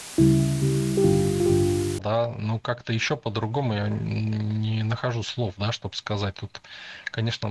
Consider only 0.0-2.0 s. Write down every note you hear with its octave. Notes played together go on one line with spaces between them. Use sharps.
D2 C#3 G3 E4
D2 C#3 G3
G4
A1 G2 D3 F4
F4
A1 G2 D3 G4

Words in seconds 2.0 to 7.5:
да, ну как-то еще по-другому я не нахожу слов, да, чтобы сказать. Тут, конечно,